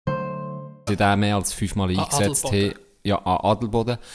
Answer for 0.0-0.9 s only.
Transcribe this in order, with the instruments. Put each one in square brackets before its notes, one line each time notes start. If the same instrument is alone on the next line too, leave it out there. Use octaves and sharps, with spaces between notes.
[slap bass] D3 F#3 A3 [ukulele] C5